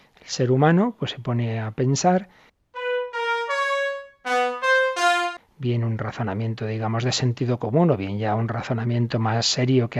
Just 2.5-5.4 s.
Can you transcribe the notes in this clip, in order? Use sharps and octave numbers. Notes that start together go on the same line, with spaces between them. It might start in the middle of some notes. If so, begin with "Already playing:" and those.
B4
A#4
C#5
B3
C5
F4